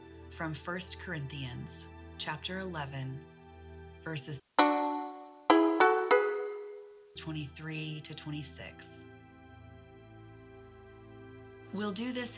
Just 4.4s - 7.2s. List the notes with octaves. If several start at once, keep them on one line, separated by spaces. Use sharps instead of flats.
D4 F#4
E4 G#4
F#4 A4
G#4 B4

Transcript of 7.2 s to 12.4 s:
23 to 26. We'll do this